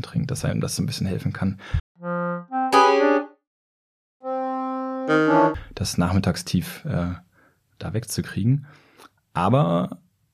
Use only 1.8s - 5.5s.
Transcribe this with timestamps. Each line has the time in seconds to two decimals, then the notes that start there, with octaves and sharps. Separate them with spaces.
1.98 F3
2.51 C4
2.73 C#4 G4 G#4 B4
2.96 D4
4.23 C4
5.08 D#3
5.27 E3 C#4 D4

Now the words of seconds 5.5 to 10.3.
das Nachmittagstief äh, da wegzukriegen. Aber